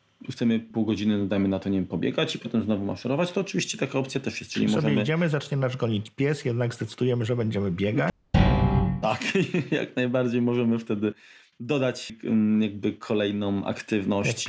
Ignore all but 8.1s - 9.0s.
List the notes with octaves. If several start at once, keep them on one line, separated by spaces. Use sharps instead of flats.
F#1 B1 G2 C3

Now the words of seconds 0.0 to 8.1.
chcemy pół godziny, dajmy na to, nie wiem, pobiegać i potem znowu maszerować, to oczywiście taka opcja też jest. Czyli, czyli możemy... idziemy, zacznie nas gonić pies, jednak zdecydujemy, że będziemy biegać.